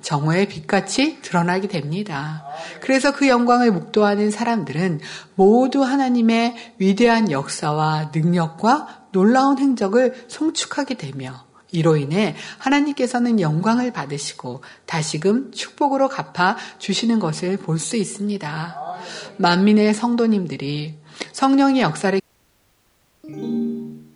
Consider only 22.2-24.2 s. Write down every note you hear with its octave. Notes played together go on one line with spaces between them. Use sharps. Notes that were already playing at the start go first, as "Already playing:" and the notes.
D3 G#3 A#3 D#4 G4